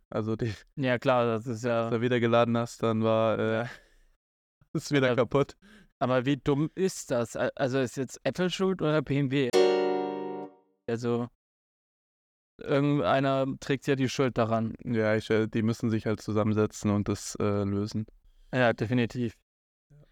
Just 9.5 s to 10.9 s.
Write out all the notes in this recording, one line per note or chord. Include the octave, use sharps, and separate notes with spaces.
D2 G3 D4 F#4 A#4 C#5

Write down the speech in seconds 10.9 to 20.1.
Also irgendeiner trägt ja die Schuld daran. Ja, ich, äh, die müssen sich halt zusammensetzen und das äh, lösen. Ja, definitiv.